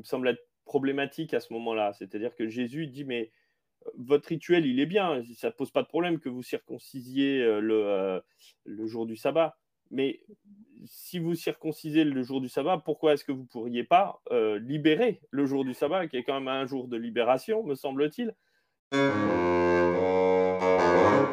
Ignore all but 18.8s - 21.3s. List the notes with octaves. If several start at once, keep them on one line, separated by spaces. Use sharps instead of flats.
C#3
G#2
F2
F#2
F#2
F2
F#2
G#2
C#3